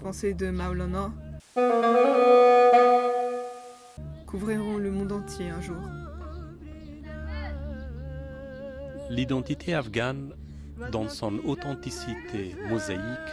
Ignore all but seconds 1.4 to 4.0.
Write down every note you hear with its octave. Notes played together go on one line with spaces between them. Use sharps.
B3
A#3
A#3
B3
C#4
B3
B3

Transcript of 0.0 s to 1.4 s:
pensées de Maulana